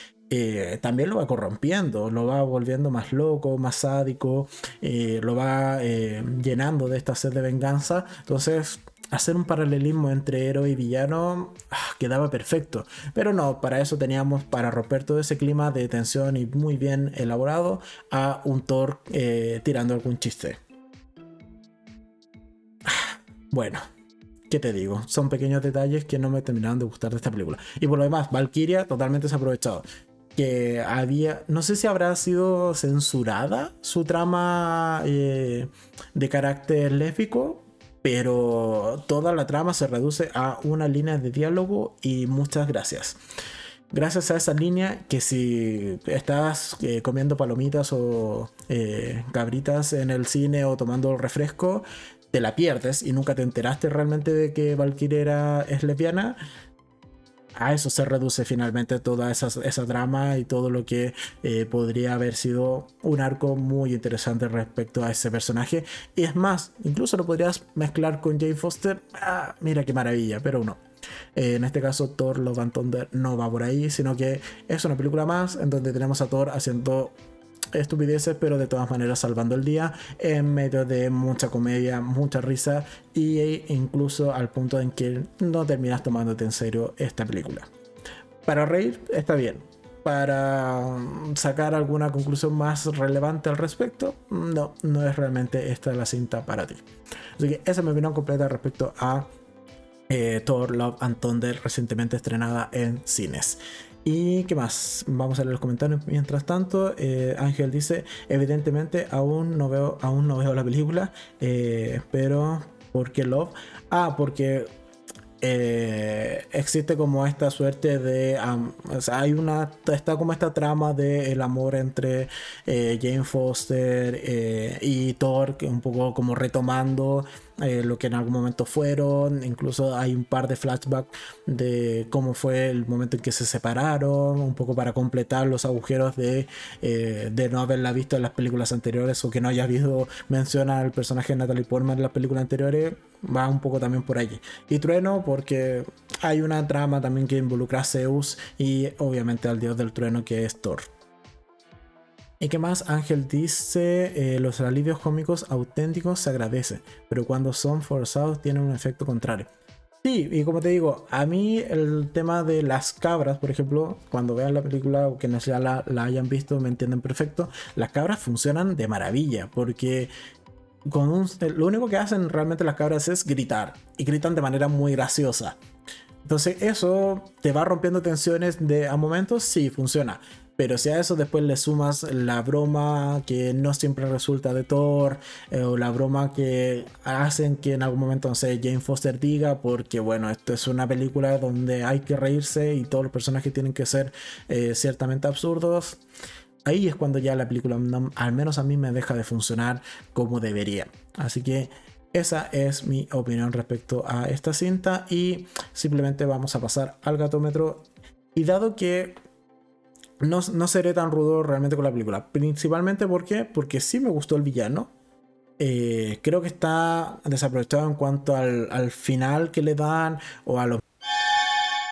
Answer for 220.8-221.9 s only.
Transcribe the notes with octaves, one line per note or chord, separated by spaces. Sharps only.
F#5 G#5 C#6 G6 A6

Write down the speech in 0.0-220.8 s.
eh, también lo va corrompiendo, lo va volviendo más loco, más sádico, lo va llenando de esta sed de venganza. Entonces hacer un paralelismo entre héroe y villano ah, quedaba perfecto. Pero no, para eso teníamos, para romper todo ese clima de tensión y muy bien elaborado, a un Thor eh, tirando algún chiste. Ah, bueno, ¿qué te digo? Son pequeños detalles que no me terminaron de gustar de esta película. Y por lo demás, Valkyria totalmente desaprovechado. Que había, no sé si habrá sido censurada su trama eh, de carácter léfico, pero toda la trama se reduce a una línea de diálogo y muchas gracias. gracias a esa línea que si estás eh, comiendo palomitas o eh, cabritas en el cine o tomando refresco, te la pierdes y nunca te enteraste realmente de que Valkyrie era, es lesbiana, a eso se reduce finalmente toda esa, esa drama y todo lo que eh, podría haber sido un arco muy interesante respecto a ese personaje. Y es más, incluso lo podrías mezclar con Jane Foster. Ah, mira qué maravilla, pero no. Eh, en este caso, Thor Love and Thunder no va por ahí, sino que es una película más en donde tenemos a Thor haciendo estupideces, pero de todas maneras salvando el día en medio de mucha comedia, mucha risa e incluso al punto en que no terminas tomándote en serio esta película. Para reír está bien. Para sacar alguna conclusión más relevante al respecto, no, no es realmente esta la cinta para ti. Así que esa es mi opinión completa respecto a eh, Thor Love and Thunder recientemente estrenada en cines. ¿Y qué más? Vamos a leer los comentarios. Mientras tanto, eh, Ángel dice, evidentemente aún no veo, aún no veo la película, eh, pero ¿por qué Love? Ah, porque eh, existe como esta suerte de hay una está como esta trama de el amor entre Jane Foster y Thor que un poco como retomando eh, lo que en algún momento fueron. Incluso hay un par de flashbacks de cómo fue el momento en que se separaron, un poco para completar los agujeros de, eh, de no haberla visto en las películas anteriores o que no haya habido mención al personaje de Natalie Portman en las películas anteriores. Va un poco también por allí. Y Trueno, porque hay una trama también que involucra a Zeus y obviamente al dios del trueno que es Thor. ¿Y qué más? Ángel dice, eh, los alivios cómicos auténticos se agradecen, pero cuando son forzados tienen un efecto contrario. Sí, y como te digo, a mí el tema de las cabras, por ejemplo, cuando vean la película o quienes ya la, hayan visto me entienden perfecto, las cabras funcionan de maravilla, porque con lo único que hacen realmente las cabras es gritar, y gritan de manera muy graciosa. Entonces eso te va rompiendo tensiones de a momentos, sí, funciona. Pero si a eso después le sumas la broma que no siempre resulta de Thor, eh, o la broma que hacen que en algún momento, no sé, Jane Foster diga, porque bueno, esto es una película donde hay que reírse y todos los personajes tienen que ser eh, ciertamente absurdos, ahí es cuando ya la película, al menos a mí, me deja de funcionar como debería. Así que esa es mi opinión respecto a esta cinta y simplemente vamos a pasar al gatómetro. Y dado que no, seré tan rudo realmente con la película. Principalmente porque, porque sí me gustó el villano. Eh, creo que está desaprovechado en cuanto al, final que le dan o a los